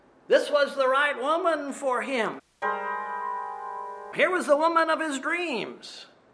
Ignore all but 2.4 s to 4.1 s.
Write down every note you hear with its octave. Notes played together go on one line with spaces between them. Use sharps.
G3 G#3 A#4 C5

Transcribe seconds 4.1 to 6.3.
Here was the woman of his dreams.